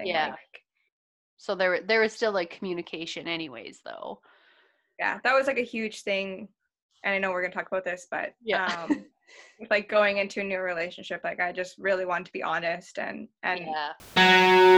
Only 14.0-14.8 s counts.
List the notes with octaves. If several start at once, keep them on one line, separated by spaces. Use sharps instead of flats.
F#3